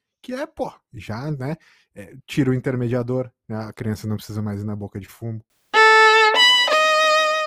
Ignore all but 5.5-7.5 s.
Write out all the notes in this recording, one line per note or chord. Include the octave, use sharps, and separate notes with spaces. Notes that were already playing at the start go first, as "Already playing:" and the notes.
A4
B5
D#5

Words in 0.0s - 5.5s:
que é, pô, já, né, é, tira o intermediador, né, a criança não precisa mais ir na boca de fumo,